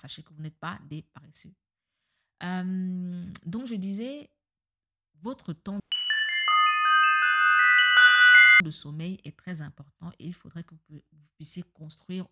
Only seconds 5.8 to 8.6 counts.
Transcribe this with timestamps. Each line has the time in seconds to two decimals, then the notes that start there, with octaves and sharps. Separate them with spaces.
5.92 F#7
6.10 A6
6.29 C7
6.48 D#6
6.66 D#7
6.85 G6
7.03 E7
7.22 F#6
7.41 F#6
7.59 B6
7.78 F#7
7.97 F#6
8.16 F#6
8.35 C7